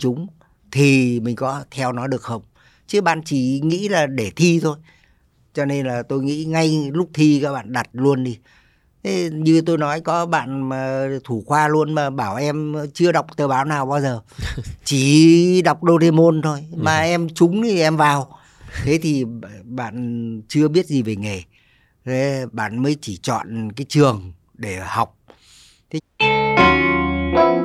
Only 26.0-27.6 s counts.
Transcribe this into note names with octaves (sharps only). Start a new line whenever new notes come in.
C#2 A4
D#2 F#3 C#4 F4
F3 B3 E4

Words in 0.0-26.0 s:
trúng thì mình có theo nó được không? Chứ bạn chỉ nghĩ là để thi thôi cho nên là tôi nghĩ ngay lúc thi các bạn đặt luôn đi. Thế như tôi nói có bạn mà thủ khoa luôn mà bảo em chưa đọc tờ báo nào bao giờ. Chỉ đọc Doraemon thôi. Mà em trúng thì em vào. Thế thì bạn chưa biết gì về nghề. Thế bạn mới chỉ chọn cái trường để học. Thế